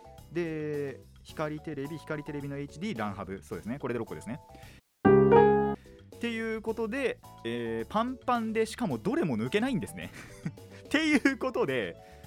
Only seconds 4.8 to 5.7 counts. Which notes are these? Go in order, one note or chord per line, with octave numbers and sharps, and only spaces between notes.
C#2 C#3 G4
A#4
G#4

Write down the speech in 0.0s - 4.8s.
で光テレビ光テレビの HD ランハブそうですね。これで6個ですね。